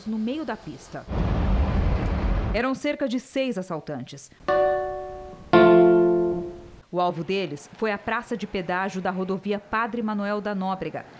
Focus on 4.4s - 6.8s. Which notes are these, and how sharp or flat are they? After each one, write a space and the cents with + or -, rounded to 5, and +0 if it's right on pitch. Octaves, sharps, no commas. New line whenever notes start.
F#4 +0 D5 +0
F3 +0 A3 +0 F4 +0